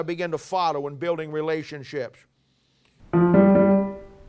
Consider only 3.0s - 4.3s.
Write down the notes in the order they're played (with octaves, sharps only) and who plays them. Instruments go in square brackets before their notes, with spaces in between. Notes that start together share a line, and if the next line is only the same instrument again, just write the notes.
[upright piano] F3
G3
G3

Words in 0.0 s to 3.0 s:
begin to follow in building relationships.